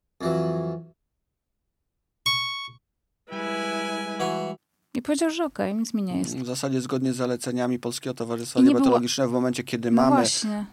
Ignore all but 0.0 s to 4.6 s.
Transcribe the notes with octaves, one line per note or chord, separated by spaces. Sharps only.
F2 E3 F#3
C#6
G3 G#3 E4 B4 G#5
E3 F#4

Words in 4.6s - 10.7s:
I powiedział, że okej, okay, nic mi nie jest. W zasadzie zgodnie z zaleceniami Polskiego Towarzystwa Diabetologicznego, było... w momencie, kiedy no mamy właśnie.